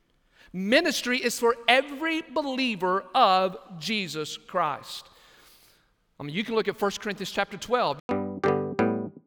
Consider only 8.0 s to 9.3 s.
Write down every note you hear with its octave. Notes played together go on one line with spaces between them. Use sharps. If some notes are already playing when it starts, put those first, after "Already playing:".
G2 G3 B3
G2 D3 B3 G4
A2 G3 B3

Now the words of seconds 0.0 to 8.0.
Ministry is for every believer of Jesus Christ. I mean, you can look at 1 Corinthians chapter 12.